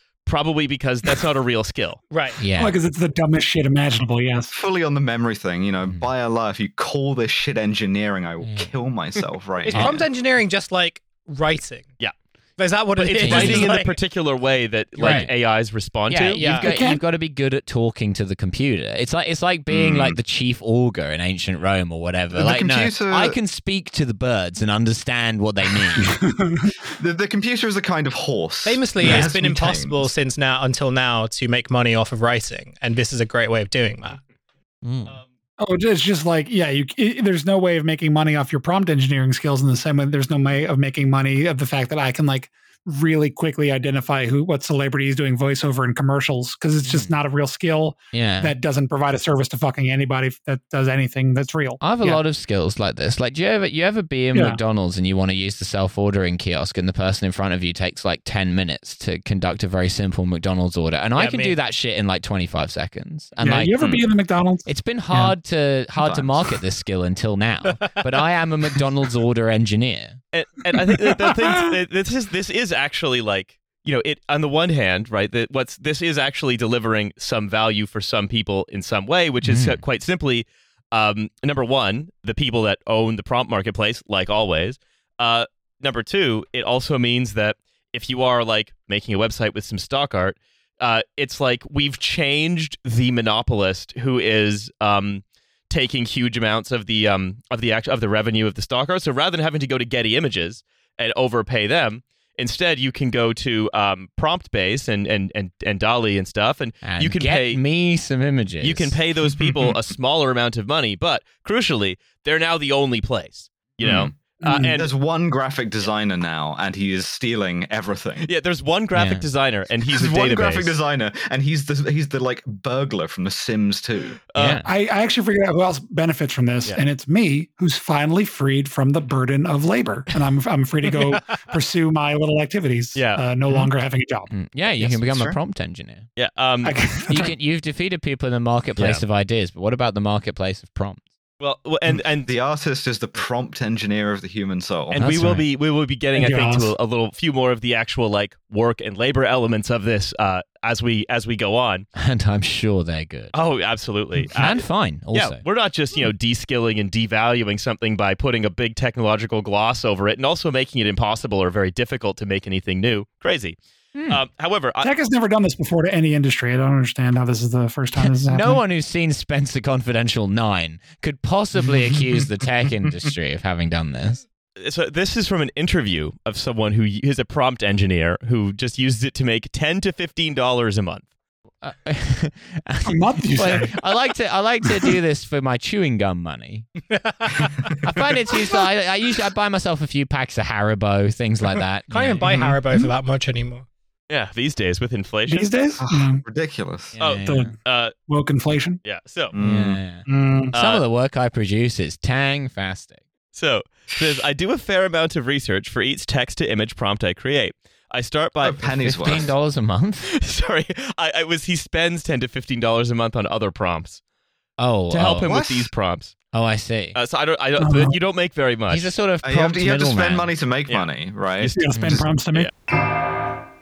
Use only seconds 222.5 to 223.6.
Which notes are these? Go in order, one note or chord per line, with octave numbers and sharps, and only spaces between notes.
A1 D#2 C7 D7 E7